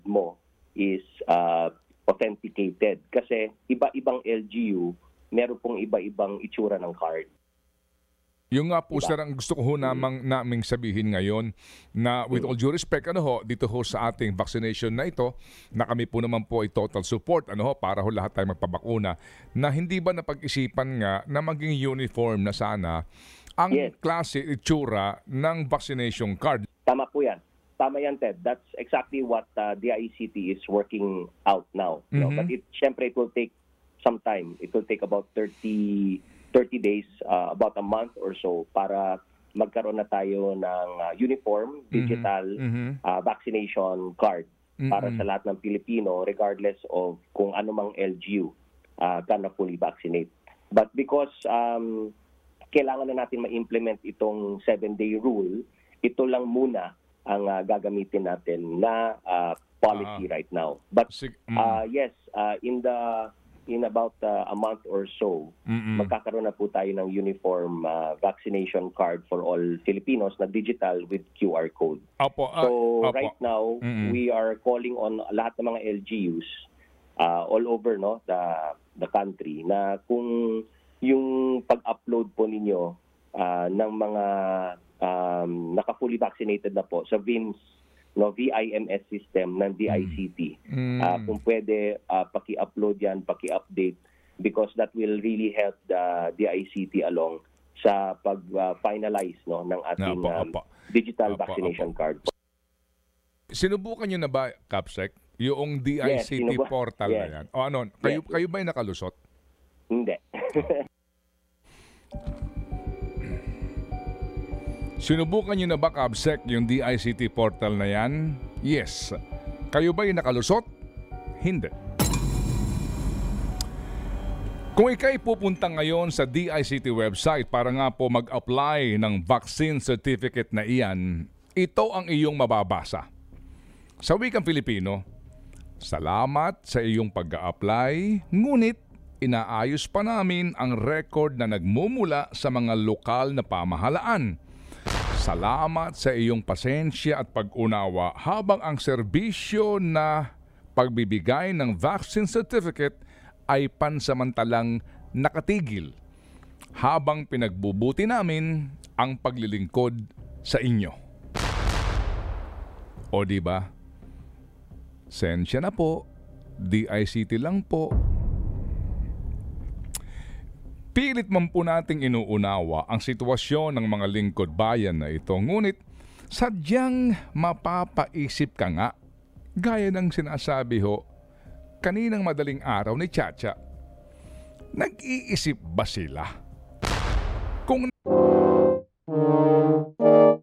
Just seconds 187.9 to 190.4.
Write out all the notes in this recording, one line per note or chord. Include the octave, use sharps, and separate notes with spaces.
E2 G2 F#4 C5
D3 D#3
D#3 A#3 G#4 D5